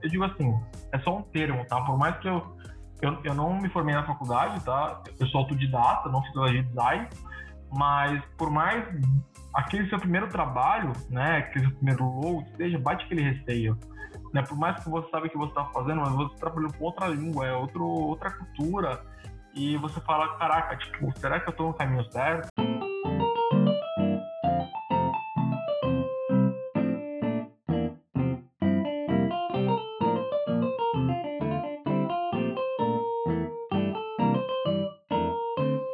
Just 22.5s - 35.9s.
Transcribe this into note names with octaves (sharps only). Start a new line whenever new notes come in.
A#2 A3 C4 A4
G4
F2 D3 G3 A4
A#4
A#4
D3 G3 A#3 D4 C5
D5
E5
G2 E3 A#3 D4
F2 D3 F3 C4 F5
G5
A5
F2 C3 F3 A3 C4 A#5
A5
C3 E3 A3 A5
E5
D5
E2 C3 F3 C4 C5
C3 G3 C4
A2 F3 A3 C4 D4
A#2 A3 D4
E2 E3 A#3 D4
E2 C3 F3 C4
G2 F3 C4 E4
D4
F2 C3 G3 A#3 E4
F4
F4
C3 G3 C4 G4
A#4
A4
A2 F3 A#3 D4 A#4
C5
D5
A#2 F3 A#3 D5
C5
A#4
E2 C3 F3 A4
F4
D4
E2 D3 A3 E4
F4
D4
D3 G3 C4 E4
F4
A#2 F3 A3 C4 G4
C5
A#2 A3 D4 A#4
E2 E3 A3
G2 E3 A3 D4 G4
A4
C3 E3 G3 A#3 D4 A#4
C5
C5
G2 E3 G3 D5
F2 E3 A3 D4 A#4
D3 A3 C4 C5